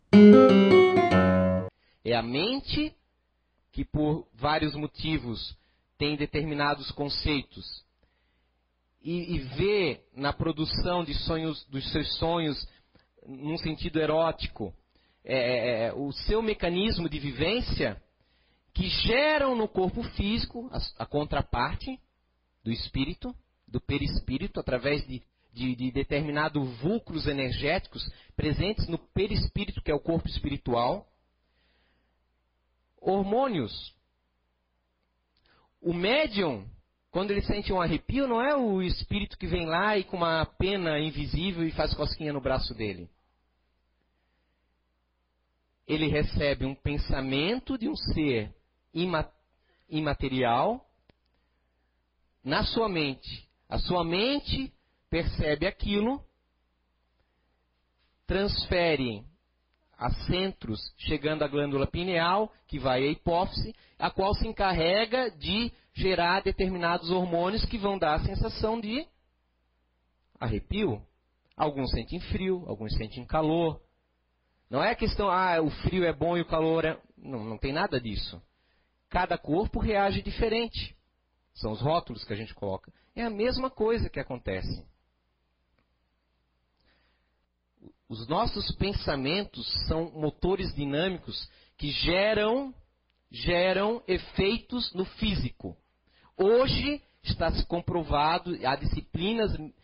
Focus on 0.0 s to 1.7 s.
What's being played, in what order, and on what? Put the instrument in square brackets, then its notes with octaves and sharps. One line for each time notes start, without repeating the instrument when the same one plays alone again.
[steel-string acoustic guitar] G#3
C4
G3
F#4
F4
F#2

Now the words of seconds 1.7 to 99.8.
É a mente que, por vários motivos, tem determinados conceitos e, e vê na produção de sonhos, dos seus sonhos, num sentido erótico, é, é, é, o seu mecanismo de vivência que geram no corpo físico a, a contraparte do espírito, do perispírito, através de, de, de determinados vulcros energéticos presentes no perispírito, que é o corpo espiritual. Hormônios. O médium quando ele sente um arrepio, não é o espírito que vem lá e com uma pena invisível e faz cosquinha no braço dele. Ele recebe um pensamento de um ser imaterial na sua mente. A sua mente percebe aquilo, transfere a centros, chegando à glândula pineal, que vai à hipófise, a qual se encarrega de gerar determinados hormônios que vão dar a sensação de arrepio. Alguns sentem frio, alguns sentem calor. Não é questão, ah, o frio é bom e o calor é. Não, não tem nada disso. Cada corpo reage diferente. São os rótulos que a gente coloca. É a mesma coisa que acontece. Os nossos pensamentos são motores dinâmicos que geram geram efeitos no físico. Hoje está se comprovado, há disciplinas